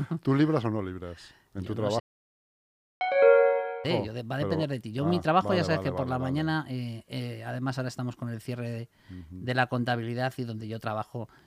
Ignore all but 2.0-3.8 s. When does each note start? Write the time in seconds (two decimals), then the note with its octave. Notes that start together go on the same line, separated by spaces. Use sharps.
3.01 F#5
3.12 C#5
3.22 A#4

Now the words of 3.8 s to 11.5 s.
sé, yo de- va a depender Pero- de ti. Yo Ah, mi trabajo vale, ya sabes vale, que por la mañana, eh, además ahora estamos con el cierre de, de la contabilidad y donde yo trabajo,